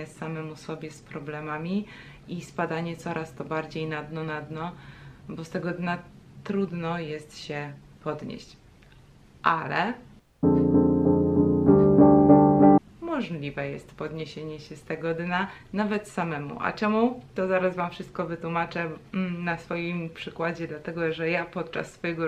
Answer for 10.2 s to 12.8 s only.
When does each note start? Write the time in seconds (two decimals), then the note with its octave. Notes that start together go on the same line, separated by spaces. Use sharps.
10.43 F2 D3 G#3 C4
10.74 F2 D3 G#3 C4
11.05 F2 D3 G#3 C4
11.35 F2 D3 G#3 C4
11.66 D2 D3 G3 D4 G4
11.98 D2 D3 G3 D4 G4
12.28 D2 D3 G3 D4 G4
12.60 D3 G3 D4 G4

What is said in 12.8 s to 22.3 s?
możliwe jest podniesienie się z tego dna nawet samemu. A czemu? To zaraz Wam wszystko wytłumaczę mm, na swoim przykładzie, dlatego że ja podczas swojego